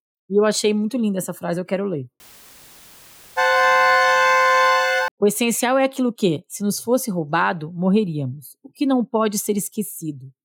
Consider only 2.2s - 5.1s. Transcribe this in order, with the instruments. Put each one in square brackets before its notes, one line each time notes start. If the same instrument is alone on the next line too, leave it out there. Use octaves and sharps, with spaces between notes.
[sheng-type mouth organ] C5 F#5 A5